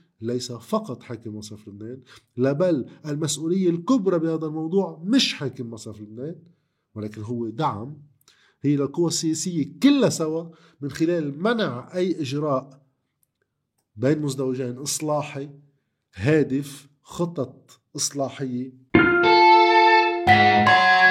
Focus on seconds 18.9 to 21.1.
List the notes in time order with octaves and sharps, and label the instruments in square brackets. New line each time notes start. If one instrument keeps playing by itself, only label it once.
[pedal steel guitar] F4 F6
[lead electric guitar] A4
[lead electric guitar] G#2 [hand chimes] F#5 B6
[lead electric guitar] C#5 F#5 [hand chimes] C6 [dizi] G#6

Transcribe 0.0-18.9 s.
ليس فقط حاكم مصرف لبنان لا بل المسؤولية الكبرى بهذا الموضوع مش حاكم مصرف لبنان ولكن هو دعم. هي للقوى السياسية كلها سوا من خلال منع أي إجراء بين مزدوجين إصلاحي هادف خطط إصلاحية